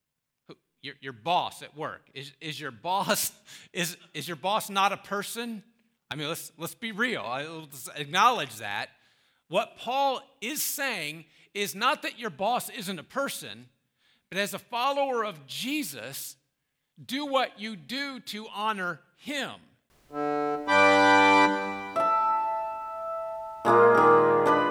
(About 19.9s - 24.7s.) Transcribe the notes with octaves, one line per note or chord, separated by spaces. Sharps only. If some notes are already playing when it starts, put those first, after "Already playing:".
D3
G2 D4 G5 B5 D6
E5 A5
A#2 G#3 A#3 F4
D#3 G#4
D4 B4 B5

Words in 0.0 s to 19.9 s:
Your, your boss at work. Is, is your boss is, is your boss not a person? I mean, let's, let's be real. Let's acknowledge that. What Paul is saying is not that your boss isn't a person, but as a follower of Jesus, do what you do to honor him.